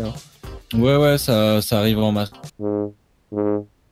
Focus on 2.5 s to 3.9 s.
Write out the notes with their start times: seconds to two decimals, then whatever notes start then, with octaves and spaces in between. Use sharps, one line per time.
2.61 G#2
3.33 G#2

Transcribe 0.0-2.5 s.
hein. Ouais, ouais, ça, ça arrive en masse